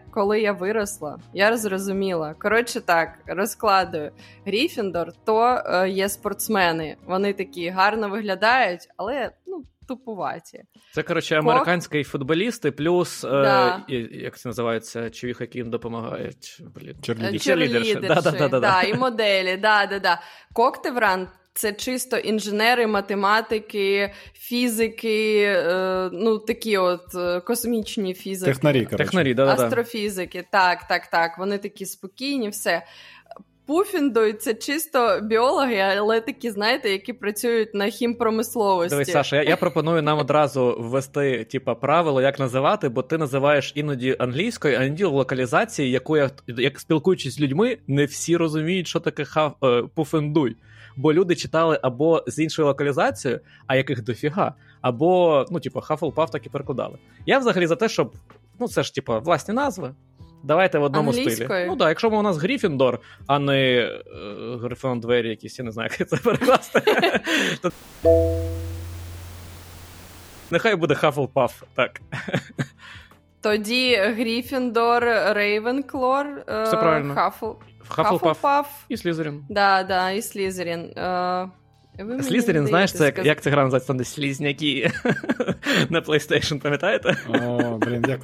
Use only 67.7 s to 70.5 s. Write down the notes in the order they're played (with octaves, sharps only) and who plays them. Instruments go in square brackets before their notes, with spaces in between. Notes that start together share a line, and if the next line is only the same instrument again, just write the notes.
[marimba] F2 E4 B4 E5